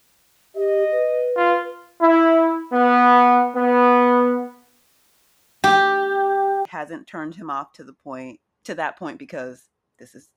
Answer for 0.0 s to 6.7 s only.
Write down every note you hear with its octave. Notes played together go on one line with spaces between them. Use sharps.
G4 D#5
B4
F4
E4
B3
B3
G4